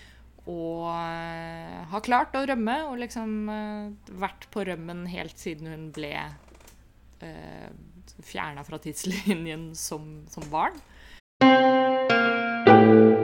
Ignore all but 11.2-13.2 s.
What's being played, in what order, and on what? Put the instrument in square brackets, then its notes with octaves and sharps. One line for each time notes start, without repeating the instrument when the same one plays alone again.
[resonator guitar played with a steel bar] C4
A#3
[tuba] A2 [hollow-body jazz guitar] G4 B4 G5